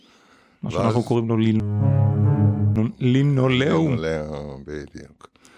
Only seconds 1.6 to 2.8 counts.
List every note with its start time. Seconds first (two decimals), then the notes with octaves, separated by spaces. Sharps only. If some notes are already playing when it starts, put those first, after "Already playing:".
Already playing: G#2
1.81 C#3
2.23 D3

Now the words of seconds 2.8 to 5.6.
לינולאום. לינולאום, בדיוק.